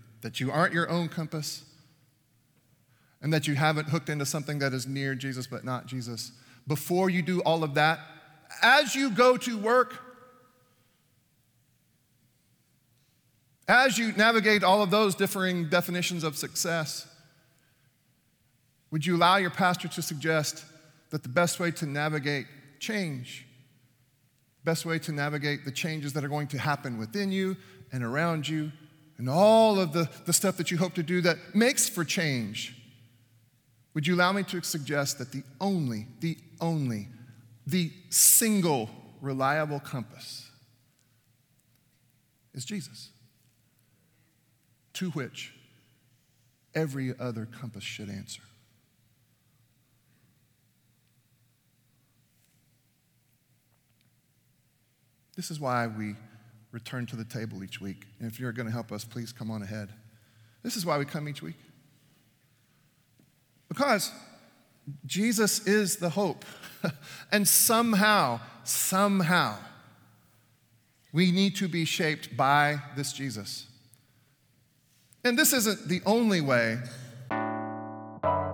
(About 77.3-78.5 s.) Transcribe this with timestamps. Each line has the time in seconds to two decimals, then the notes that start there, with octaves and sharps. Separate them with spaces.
77.31 A2 D4 F#4
78.23 F#2 D3 D#5 E5 B5